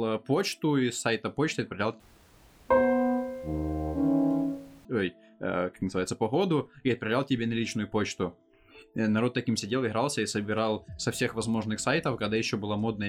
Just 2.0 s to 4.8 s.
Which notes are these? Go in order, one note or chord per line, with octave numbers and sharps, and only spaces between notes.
B3 C5
D#2
D#3 E3 C#4